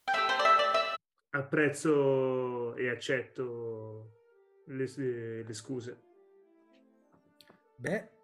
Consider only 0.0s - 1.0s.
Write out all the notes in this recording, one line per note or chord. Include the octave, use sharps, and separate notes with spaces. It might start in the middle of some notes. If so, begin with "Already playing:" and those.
G5
A3 D4 G4 E5
C5
D5
E5
D5
E5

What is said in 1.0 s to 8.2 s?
apprezzo e accetto le, le scuse. Beh,